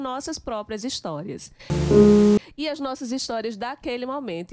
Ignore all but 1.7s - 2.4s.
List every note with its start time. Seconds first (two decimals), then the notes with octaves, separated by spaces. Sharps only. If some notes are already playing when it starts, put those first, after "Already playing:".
Already playing: D2 F3
1.91 G#3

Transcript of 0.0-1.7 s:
nossas próprias histórias.